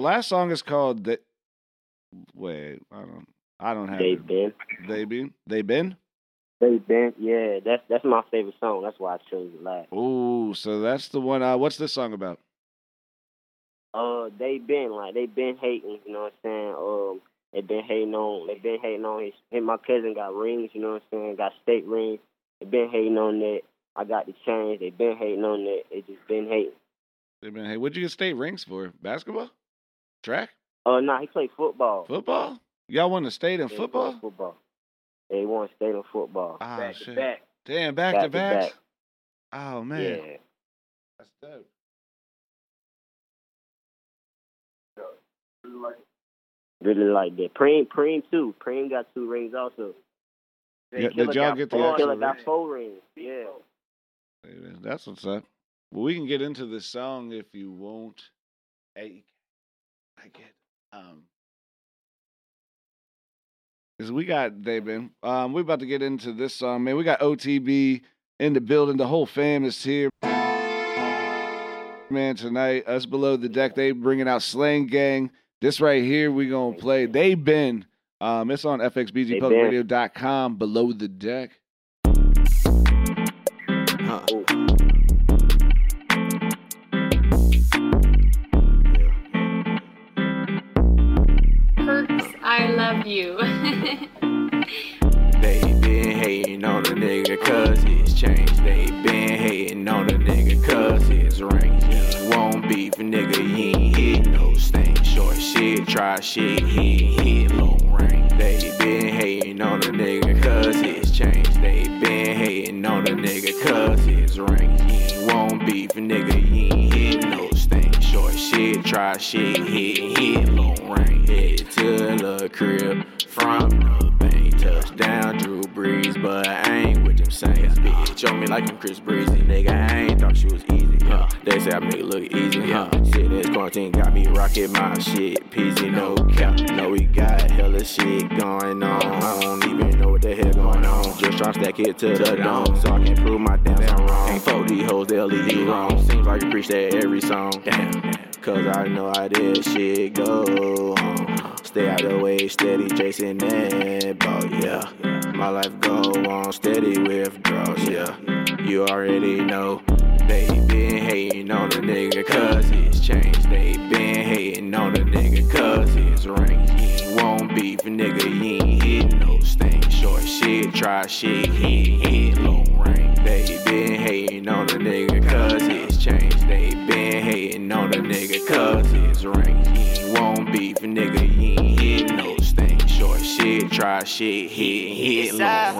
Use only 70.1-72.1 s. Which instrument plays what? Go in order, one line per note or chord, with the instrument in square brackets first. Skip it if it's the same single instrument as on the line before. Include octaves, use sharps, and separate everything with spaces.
[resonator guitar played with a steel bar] A3 B3 E4 [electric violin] F4 A4
[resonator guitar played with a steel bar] G#3 B3